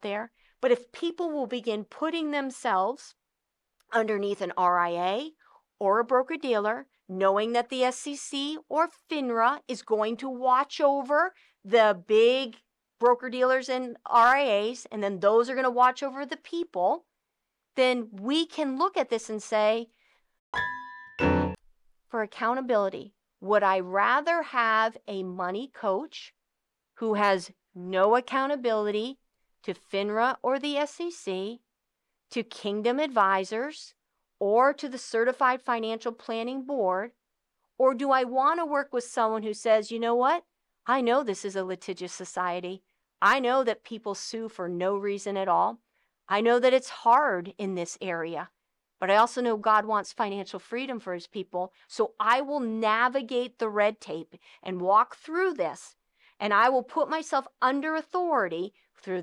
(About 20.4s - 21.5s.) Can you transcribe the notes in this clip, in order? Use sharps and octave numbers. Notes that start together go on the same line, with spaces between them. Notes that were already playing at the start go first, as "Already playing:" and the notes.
B5 G#6 A6
F2 D3 F#3 B4 E7